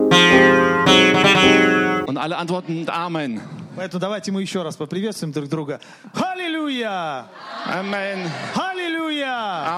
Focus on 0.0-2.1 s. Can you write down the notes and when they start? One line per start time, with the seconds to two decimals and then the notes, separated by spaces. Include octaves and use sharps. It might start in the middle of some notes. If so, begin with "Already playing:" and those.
Already playing: G#3 C4 D#4 G4
0.11 F3
0.29 G#3 C4 D#4 G4 C5
0.86 F#3 G#3 C4 D#4 G4 C5
1.14 F#3
1.24 G3
1.35 F#3
1.42 G#3 C4 D#4 G4 C5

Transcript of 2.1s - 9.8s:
Und alle antworten Amen. Поэтому давайте мы еще раз поприветствуем друг друга. Аллилуйя! Amen. Аллилуйя!